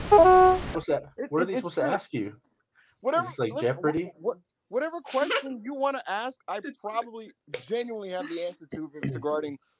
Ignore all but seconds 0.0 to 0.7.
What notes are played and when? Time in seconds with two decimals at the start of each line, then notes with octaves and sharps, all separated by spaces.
0.12 G#4
0.18 E4
0.24 F#4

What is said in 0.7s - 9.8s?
What's that? It- What are they it's supposed to ask you? Whatever, Is this like listen, Jeopardy? What, whatever question you want to ask, I probably genuinely have the answer to if regarding